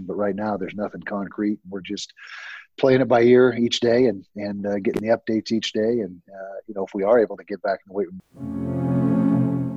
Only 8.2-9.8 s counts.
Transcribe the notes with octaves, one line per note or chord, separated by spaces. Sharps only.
F2 C3 F3 A3 C#4